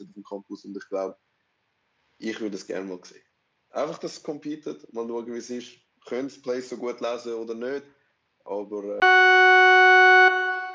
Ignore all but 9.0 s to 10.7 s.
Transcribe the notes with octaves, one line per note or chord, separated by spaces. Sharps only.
F#4 F#5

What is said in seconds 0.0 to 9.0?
auf dem Campus und ich glaube, ich würde es gerne mal sehen. Einfach, dass es competet, mal schauen, wie es ist. Können es Plays so gut lesen oder nicht, aber